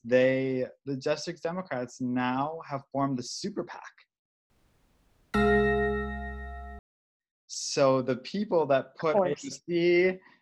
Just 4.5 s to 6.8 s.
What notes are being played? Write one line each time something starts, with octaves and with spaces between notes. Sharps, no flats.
C2 G#3 G#4 F5 E6 A#6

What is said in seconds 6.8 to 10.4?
So the people that put. AOC,